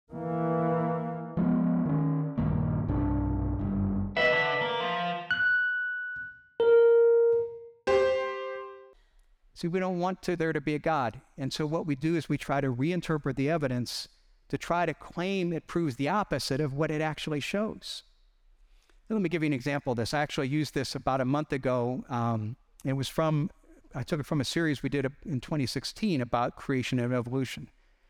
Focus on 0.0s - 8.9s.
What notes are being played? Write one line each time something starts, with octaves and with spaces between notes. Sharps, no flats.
E3 A#3
F3 G#3 A#3 B3
D#3 C#4
A#1 G2 D#3 A#3
B1 G2 C3 D4
F#1 G2
B3 B4 D#5 E5
D3
A#3
F3
F#6
A#4
G4 C5